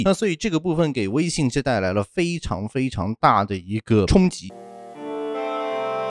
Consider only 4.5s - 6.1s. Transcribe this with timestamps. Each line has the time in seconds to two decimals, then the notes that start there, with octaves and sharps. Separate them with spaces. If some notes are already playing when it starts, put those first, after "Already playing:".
Already playing: A#2 G3
4.95 D3 A3
5.34 A3 C4
5.71 C3 G3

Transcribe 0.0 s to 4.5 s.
那所以这个部分给微信是带来了非常非常大的一个冲击。